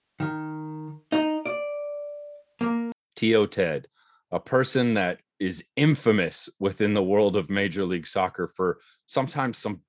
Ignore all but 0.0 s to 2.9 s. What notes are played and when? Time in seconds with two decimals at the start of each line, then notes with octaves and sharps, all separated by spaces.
0.20 D#3
1.12 D#4
1.46 D5
2.61 A#3